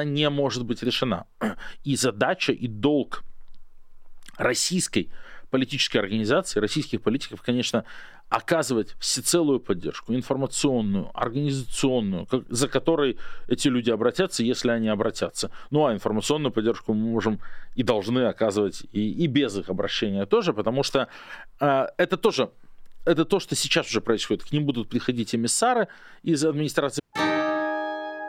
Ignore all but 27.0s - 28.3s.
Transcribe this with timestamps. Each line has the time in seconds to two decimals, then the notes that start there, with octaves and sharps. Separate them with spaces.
27.15 D#4 G4 A4 G#5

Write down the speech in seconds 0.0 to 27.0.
не может быть решена. И задача, и долг российской политической организации, российских политиков, конечно, оказывать всецелую поддержку, информационную, организационную, как, за которой эти люди обратятся, если они обратятся. Ну а информационную поддержку мы можем и должны оказывать и, и без их обращения тоже, потому что э, это тоже это то, что сейчас уже происходит. К ним будут приходить эмиссары из администрации